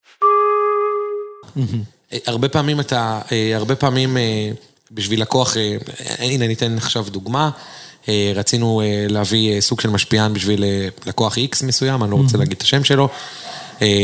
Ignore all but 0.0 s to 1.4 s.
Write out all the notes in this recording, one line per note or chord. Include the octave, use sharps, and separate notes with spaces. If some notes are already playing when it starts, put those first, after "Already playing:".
G#4 D6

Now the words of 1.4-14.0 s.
Mm-hmm. הרבה פעמים אתה, הרבה פעמים אה, בשביל לקוח, אה, הנה ניתן עכשיו דוגמה, רצינו להביא סוג של משפיען בשביל לקוח X מסוים, אני לא רוצה להגיד את השם שלו,